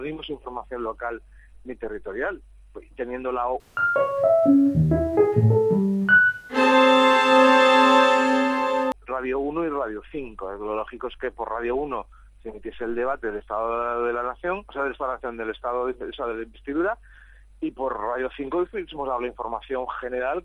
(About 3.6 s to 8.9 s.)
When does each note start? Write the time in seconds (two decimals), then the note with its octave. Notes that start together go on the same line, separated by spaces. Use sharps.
3.77 F6
3.96 C#5
4.24 E5
4.46 C#4
4.75 D#2
4.91 E4
5.17 G#4
5.36 A2
5.50 A4
5.71 G3
6.09 F#6
6.54 C4 G#4 C5 C#5 A5